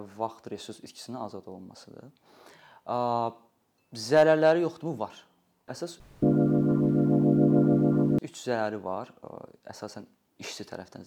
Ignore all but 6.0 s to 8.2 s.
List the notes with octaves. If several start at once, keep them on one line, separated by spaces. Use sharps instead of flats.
D3 G#3 B3 D4 F4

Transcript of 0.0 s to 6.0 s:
vaxt resurs itkisinin azad olunmasıdır. Zərərləri yoxdurmu? Var. Əsas